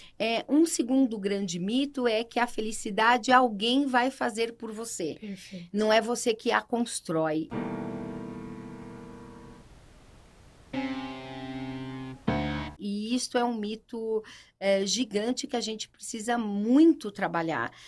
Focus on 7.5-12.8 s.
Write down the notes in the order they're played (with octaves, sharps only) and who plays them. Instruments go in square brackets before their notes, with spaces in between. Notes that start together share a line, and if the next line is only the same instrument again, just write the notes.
[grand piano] B2 D#3 E3 G3 A3 A#3
[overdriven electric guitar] C3 [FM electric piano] C4 C#4 G#5
[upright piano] D2 [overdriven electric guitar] D#4 F#5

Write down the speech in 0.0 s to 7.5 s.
É, um segundo grande mito é que a felicidade alguém vai fazer por você. Perfeito. Não é você que a constrói.